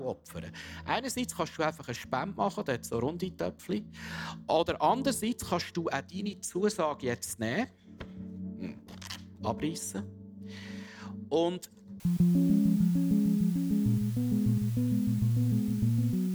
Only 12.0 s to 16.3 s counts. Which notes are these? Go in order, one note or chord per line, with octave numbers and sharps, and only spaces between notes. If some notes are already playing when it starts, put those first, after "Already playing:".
F3
F3
C#4
G#3
F3
F3
C#4
G#3
F3
F3
C#4
G#3
A#2
A#2
B3
G#3
A#2
A#2
B3
G#3
A#2
A#2
B3
G#3
A#2
A#2
B3
F#3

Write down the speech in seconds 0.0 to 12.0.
opfern. Einerseits kannst du einfach eine Spende machen, hat so runde Töpfchen. Oder andererseits kannst du auch deine Zusage jetzt nehmen, hm, abreißen und